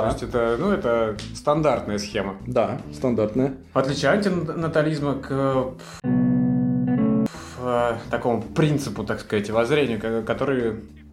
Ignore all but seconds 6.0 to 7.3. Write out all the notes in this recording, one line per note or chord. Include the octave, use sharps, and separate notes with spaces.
C#2 B2 F#3 B3
B3
A3 C#4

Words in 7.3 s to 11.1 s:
э, такому принципу, так сказать, воззрению, ко- который,